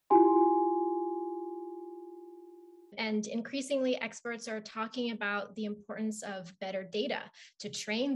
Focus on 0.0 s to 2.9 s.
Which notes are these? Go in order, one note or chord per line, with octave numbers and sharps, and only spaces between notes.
E4 F4 G4 G#5 C6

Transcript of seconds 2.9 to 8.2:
and increasingly, experts are talking about the importance of better data to train